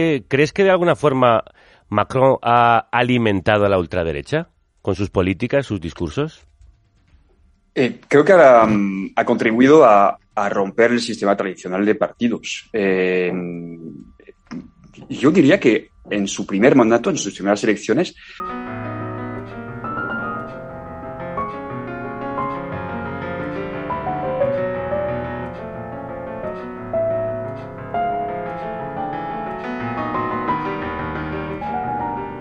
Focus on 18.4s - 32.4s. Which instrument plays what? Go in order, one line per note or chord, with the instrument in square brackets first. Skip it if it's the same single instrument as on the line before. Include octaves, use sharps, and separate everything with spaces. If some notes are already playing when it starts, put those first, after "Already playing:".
Already playing: [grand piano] F#3 [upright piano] D#6
[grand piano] B3
A2
D#4
F#3
B3
G3
A#3
B2
[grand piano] D4 [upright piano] E6
[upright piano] F6
[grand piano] G3
[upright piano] F6
[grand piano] A#3 [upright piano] D#6
[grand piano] C3
F3
E2
E2
C3
F3
[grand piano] G#3 [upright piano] C#6
[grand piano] C#4
B2
F4
G#3
C#4
[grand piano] C#3 [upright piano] C6
[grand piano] F3
F#2
A#3
C#3
F3
D3
G3
D2
[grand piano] D2 [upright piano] B5
[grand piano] D3 [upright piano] F#5
[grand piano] G3 [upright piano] C5
[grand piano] B2 [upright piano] C#5
[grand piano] F#3
E2
[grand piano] E2 [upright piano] D5
[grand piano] B2
F#3
F3
A3
A#2
C#4
F3
A3
[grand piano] F#3 [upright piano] D#5
[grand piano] B3
A2
[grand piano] A2 [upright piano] E5
[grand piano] F#3
B3
C#3
F3
C#2
[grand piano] G#3 [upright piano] F5
[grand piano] C#3
F3
E3
A3
C#3
[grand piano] D4 [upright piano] G5
[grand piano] E3
A3
F#3
B3
A#2
[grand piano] D#4 [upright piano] C#6
[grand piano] F#3 [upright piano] C6
[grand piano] B3 [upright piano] C6
[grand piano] D#3 [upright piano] B5
[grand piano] G3
D#2
D#2
D#3
G3
G3
[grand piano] A#3 [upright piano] G#5
[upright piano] F#5
[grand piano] B2 [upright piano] G#5
[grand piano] D4 [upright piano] A#5
[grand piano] G3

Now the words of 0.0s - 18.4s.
¿crees que de alguna forma Macron ha alimentado a la ultraderecha con sus políticas, sus discursos? Eh, creo que ha, ha contribuido a, a, romper el sistema tradicional de partidos. Eh, yo diría que en su primer mandato, en sus primeras elecciones,